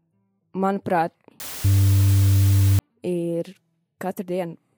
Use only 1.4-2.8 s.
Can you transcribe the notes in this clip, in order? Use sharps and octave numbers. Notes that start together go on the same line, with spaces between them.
G2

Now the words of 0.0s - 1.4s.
manuprāt,